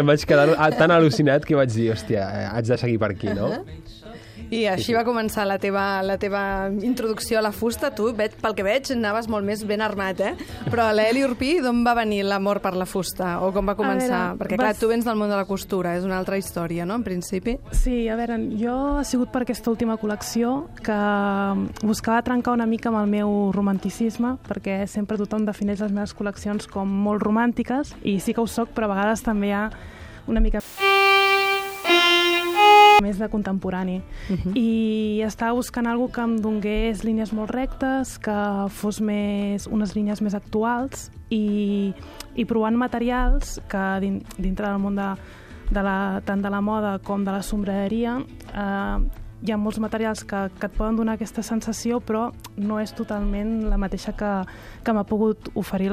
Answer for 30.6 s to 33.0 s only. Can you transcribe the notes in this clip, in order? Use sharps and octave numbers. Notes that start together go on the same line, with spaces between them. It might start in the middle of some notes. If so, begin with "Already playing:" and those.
G4
F4
G#4